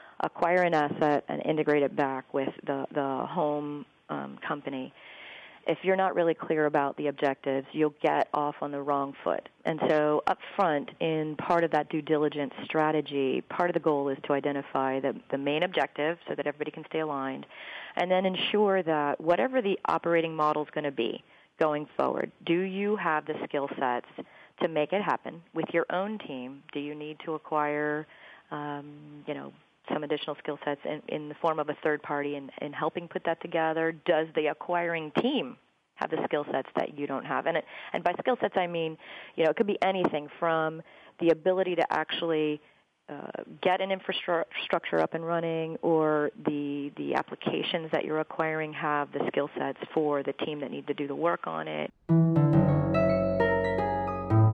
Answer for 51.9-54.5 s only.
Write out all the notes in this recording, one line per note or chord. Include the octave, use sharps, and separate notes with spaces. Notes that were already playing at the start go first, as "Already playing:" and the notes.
E3
D3
F#1
C#5
E5
C#7
A#4
B6
G#4
D#6
A2